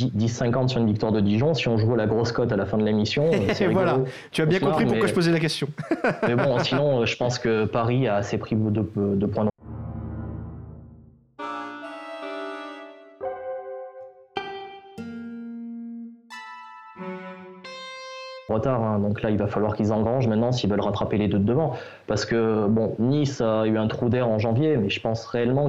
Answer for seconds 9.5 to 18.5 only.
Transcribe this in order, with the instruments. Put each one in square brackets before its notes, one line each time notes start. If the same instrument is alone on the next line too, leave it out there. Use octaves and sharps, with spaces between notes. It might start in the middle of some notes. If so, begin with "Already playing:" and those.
[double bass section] A1 D#2 C3
[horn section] A#2 C#4 G#4 [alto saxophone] D4 [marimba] A#5 D6 E6
[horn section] C#4 D#4 E5
[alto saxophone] D4 [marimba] G4
[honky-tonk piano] G4 C5 F#5
[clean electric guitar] G4
[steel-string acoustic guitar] A#3
[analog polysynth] A5 B5 E6
[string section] F#3
[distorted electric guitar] C5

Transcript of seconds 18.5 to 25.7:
retard. hein. donc là, il va falloir qu'ils engrangent maintenant s'ils veulent rattraper les deux de devant. Parce que, bon, Nice a eu un trou d'air en janvier, mais je pense réellement